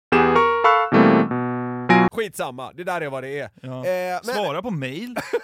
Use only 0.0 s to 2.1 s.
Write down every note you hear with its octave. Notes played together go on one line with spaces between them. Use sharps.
E2 B3 G4 G#4 E7
A#4 C#6
A4 F5 B5 C#6 E6 F#6
B2 E3 G3 A3 A#3 C4
B2
B2 F#3 F4 G#5 A#6 D7